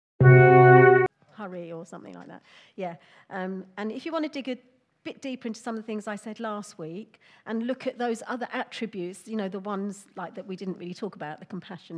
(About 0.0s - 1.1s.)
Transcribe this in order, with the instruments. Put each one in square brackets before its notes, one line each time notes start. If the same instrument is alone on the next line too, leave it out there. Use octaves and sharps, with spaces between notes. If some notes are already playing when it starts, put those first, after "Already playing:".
[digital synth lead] C3 [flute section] F#4